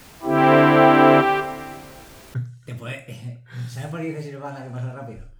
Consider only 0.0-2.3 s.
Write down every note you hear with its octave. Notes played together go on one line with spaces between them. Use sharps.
D3 C4 E4 G4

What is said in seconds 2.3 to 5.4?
Te puede... ¿Sabes por qué dice Silvana que pasa rápido?